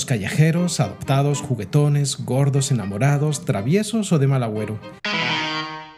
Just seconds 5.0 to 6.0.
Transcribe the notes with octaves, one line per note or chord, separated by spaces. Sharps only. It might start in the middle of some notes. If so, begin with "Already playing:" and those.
G#3
E3
B2
D#3